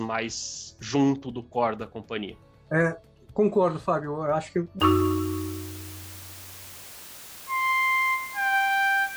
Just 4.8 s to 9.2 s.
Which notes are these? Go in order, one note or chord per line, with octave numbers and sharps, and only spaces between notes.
F#2 D#4 F#4 C#6 D6 E6
C6
G5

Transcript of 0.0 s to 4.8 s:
mais junto do core da companhia. É, concordo, Fábio. Eu acho que